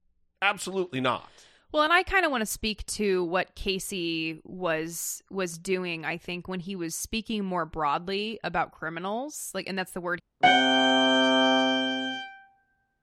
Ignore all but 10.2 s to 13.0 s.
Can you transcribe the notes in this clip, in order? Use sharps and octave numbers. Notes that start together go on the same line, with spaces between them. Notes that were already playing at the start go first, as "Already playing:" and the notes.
C3 F#5 G5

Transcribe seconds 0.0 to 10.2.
absolutely not. Well, and I kind of want to speak to what Casey was was doing. I think when he was speaking more broadly about criminals, like, and that's the word